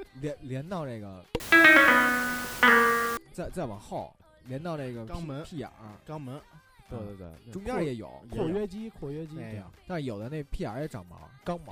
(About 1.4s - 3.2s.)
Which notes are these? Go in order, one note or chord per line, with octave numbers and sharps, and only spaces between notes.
E4
D#4
C#4
B3
B3
A#3